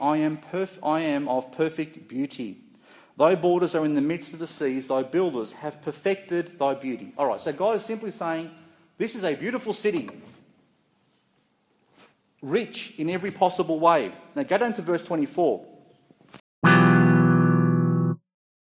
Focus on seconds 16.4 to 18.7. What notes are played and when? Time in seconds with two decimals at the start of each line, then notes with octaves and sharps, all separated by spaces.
16.63 B2 E3 F#3 B3 F4 G4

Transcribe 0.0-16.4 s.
I am, perf- I am of perfect beauty. Thy borders are in the midst of the seas, thy builders have perfected thy beauty. All right, so God is simply saying, This is a beautiful city, rich in every possible way. Now go down to verse 24.